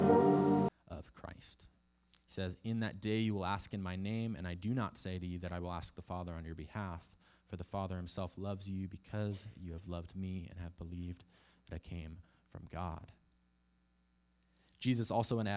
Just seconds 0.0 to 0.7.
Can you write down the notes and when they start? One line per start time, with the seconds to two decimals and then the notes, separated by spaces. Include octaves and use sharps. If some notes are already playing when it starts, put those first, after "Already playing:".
Already playing: F#2 D3 G3 A#3
0.09 A#4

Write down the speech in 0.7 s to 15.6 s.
of Christ. He says, In that day you will ask in my name, and I do not say to you that I will ask the Father on your behalf, for the Father himself loves you because you have loved me and have believed that I came from God. Jesus also